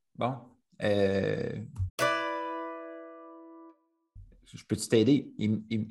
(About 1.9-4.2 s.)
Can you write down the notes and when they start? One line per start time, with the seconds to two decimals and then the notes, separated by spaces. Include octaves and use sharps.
1.99 E4 B4 D5